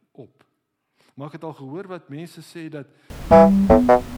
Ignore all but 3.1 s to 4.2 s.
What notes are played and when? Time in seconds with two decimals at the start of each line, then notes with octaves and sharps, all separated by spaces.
3.31 E3 G3
3.69 A2 B3
3.88 B2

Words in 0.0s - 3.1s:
op. Maar ek het al gehoor wat mense sê dat